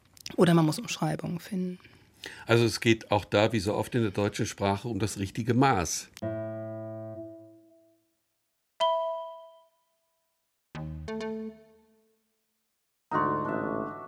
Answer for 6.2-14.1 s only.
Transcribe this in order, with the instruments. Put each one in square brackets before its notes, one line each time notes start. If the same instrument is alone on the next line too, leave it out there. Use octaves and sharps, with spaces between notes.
[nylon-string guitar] A2
[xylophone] E5 B5 G7
[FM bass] D#2
A3
A3
[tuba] D2 [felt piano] G#2 D3 [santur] D#4 F4 F#4 [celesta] A#5 C6
[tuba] A1 [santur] D4 E5